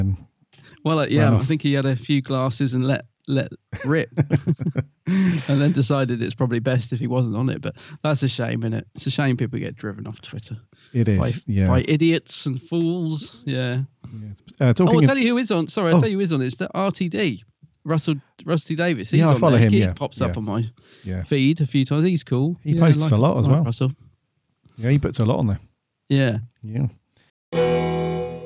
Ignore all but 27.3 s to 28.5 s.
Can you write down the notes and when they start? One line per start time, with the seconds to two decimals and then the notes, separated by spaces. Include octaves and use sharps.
27.53 E2 B2 G#3 B3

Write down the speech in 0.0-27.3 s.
And well, uh, yeah, I think he had a few glasses and let let rip, and then decided it's probably best if he wasn't on it. But that's a shame, isn't it? It's a shame people get driven off Twitter. it is. by, yeah. by idiots and fools. Yeah. Uh, Oh, I'll of- tell you who is on. Sorry, I'll Oh. tell you who is on. It's the RTD, Russell Rusty Davies. He's Yeah, I follow there. him, He yeah, pops up on my Yeah. feed a few times. He's cool. He Yeah, posts like- a lot as well. Russell. Yeah, he puts a lot on there. Yeah. Yeah.